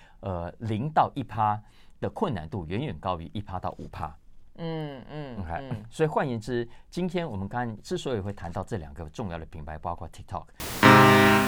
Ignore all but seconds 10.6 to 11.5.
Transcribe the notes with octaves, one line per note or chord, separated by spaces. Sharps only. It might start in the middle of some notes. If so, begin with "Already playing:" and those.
G#2 C3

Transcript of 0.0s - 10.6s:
呃，零到一趴的困难度远远高于一趴到五趴。嗯嗯，OK，所以换言之，今天我们刚刚之所以会谈到这两个重要的品牌，包括 TikTok，